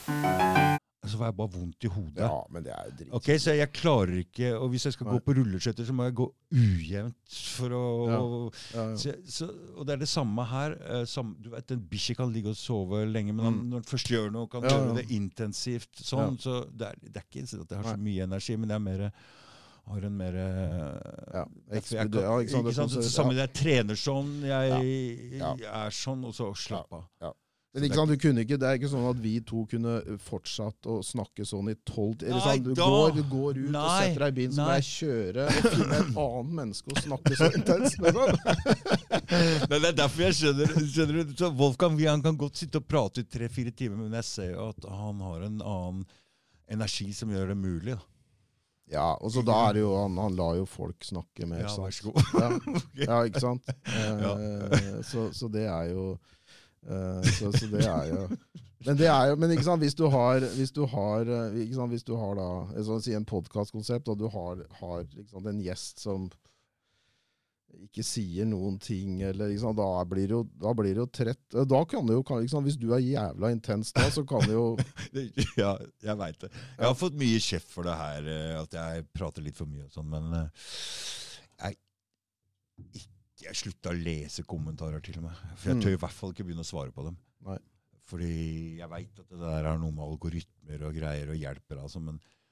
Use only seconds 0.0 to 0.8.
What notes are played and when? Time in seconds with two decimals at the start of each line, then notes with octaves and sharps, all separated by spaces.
0.08 D3
0.24 F#2 F#5
0.39 F#2 G#5
0.55 D3 G5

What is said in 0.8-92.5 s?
så får jeg bare vondt i hodet. Ja, men det er jo dritt. Ok, Så jeg klarer ikke Og hvis jeg skal Nei. gå på rulleskøyter, så må jeg gå ujevnt for å Ja, ja. så, så, Og det er det samme her. eh, sam, du vet, En bikkje kan ligge og sove lenge, men han, Mm. når han først gjør noe, kan Ja, gjøre det intensivt. sånn, Ja. Så det er, det er ikke så at jeg har så mye energi, men det er mer har en mer Ja, jeg ja, ikke sant, ikke sant? det er Det sånn- samme, jeg trener sånn, jeg Ja. er sånn, og så slapp av. Men ikke sant, du kunne ikke, Det er ikke sånn at vi to kunne fortsatt å snakke sånn i tolv eller sånn, du, går, du går ut og setter deg i bilen, så må nei. jeg kjøre og finne et annet menneske og snakke så intenst med. Sånn. Men det er derfor jeg skjønner, skjønner du, så Wolfgang han kan godt sitte og prate i tre-fire timer, men jeg ser jo at han har en annen energi som gjør det mulig. Da. Ja, og så da er det jo, han, han lar jo folk snakke mer, Ja, vær så god. Ja, ja ikke sant? Eh, så, så det er jo så, så det er jo Men det er jo, men sant, hvis du har, hvis du har, eh, sant, hvis du har da, eh, sånn si en podkastkonsept, og du har, har sant, en gjest som ikke sier noen ting, eller da blir jo, da blir det jo trett. Eh, Da kan det jo, Hvis du er jævla intens da, så kan det jo Ja, jeg veit det. Jeg har fått mye kjeft for det her, eh, at jeg prater litt for mye og sånn, men eh, jeg ikke jeg slutta å lese kommentarer til meg. For jeg Mm. tør i hvert fall ikke begynne å svare på dem. Nei. Fordi jeg veit at det der er noe med algoritmer og greier og hjelper, altså, men